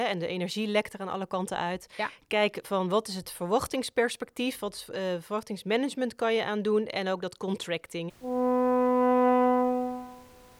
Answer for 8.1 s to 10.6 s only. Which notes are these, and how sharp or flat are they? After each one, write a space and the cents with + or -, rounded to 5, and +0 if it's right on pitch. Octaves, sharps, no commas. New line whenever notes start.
B3 +25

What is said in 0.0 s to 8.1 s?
En de energie lekt er aan alle kanten uit. Ja. Kijk van wat is het verwachtingsperspectief, wat uh, verwachtingsmanagement kan je aan doen. En ook dat contracting.